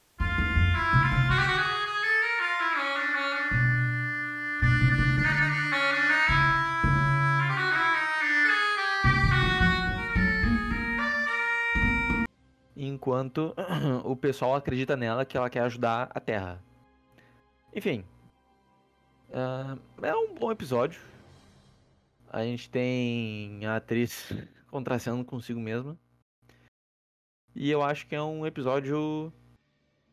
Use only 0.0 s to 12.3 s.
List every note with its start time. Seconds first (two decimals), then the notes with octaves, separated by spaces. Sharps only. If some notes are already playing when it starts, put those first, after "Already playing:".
0.19 F2 F4
0.38 E2
0.56 F2
0.75 E4
0.93 C3
1.02 F4
1.12 C#3
1.29 D3 F#4
1.39 G4
1.48 F#4
1.58 G#4
1.86 G#4
2.03 A4
2.22 A#4
2.40 F4
2.60 E4
2.78 C#4
2.96 D4
3.15 C#4
3.33 D4
3.51 B2
4.62 B2 D4
4.81 C3
4.90 D4
4.98 C#3
5.17 D3 D4
5.25 D#4
5.32 D4
5.41 D#4
5.48 D4
5.73 C#4
5.91 D4
6.10 D#4
6.28 C#3 E4
6.84 C#3
7.39 F4
7.49 G4
7.57 F#4
7.71 D#4
7.75 E4
7.94 D#4
8.21 D4
8.44 A4
8.49 G#4
8.77 G4
9.04 C3 G4
9.23 D#3
9.32 F#4
9.42 F3
9.60 F3 F#4
9.87 F#3
9.97 A#4
10.09 A#4
10.15 F#3 A4
10.43 A#3 G#4
10.71 A#3 A#4
10.98 D5
11.26 A#4
11.75 C4
11.82 B3
12.10 A#3